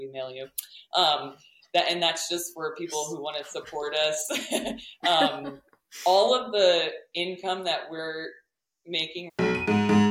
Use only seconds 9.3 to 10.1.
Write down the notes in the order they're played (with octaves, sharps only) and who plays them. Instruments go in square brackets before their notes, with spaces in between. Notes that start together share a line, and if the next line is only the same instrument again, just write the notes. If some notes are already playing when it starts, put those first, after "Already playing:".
[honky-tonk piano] B1
D#7
G#2
G#2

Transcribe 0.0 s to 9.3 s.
we mail you. Um, that and that's just for people who want to support us. um, all of the income that we're making